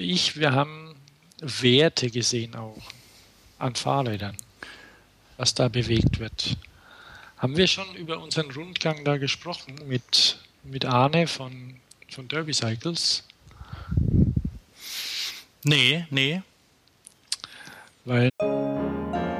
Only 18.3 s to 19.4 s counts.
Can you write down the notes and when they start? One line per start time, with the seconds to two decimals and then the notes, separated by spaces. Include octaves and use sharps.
18.40 C#2 C#3 G#3 C#4 D#5
18.76 D#2 C#3 F3 G#3
19.13 F2 F3 A#3 C#4 F5